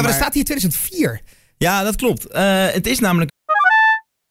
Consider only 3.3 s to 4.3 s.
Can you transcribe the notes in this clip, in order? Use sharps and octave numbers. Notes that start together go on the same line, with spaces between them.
D#5
G#5
D6
F#5
A5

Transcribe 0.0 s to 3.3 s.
Ja, maar er staat hier 2004. Ja, dat klopt. Het is namelijk